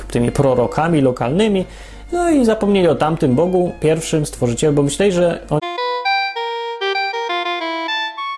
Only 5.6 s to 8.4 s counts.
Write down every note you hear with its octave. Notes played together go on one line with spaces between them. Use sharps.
F4
B4
G5
A#4
G4
G5
A#4
F4
F4
E4
A5
C#6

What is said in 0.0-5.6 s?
tymi prorokami lokalnymi, no i zapomnieli o tamtym Bogu, pierwszym stworzycielu, bo myśleli, że o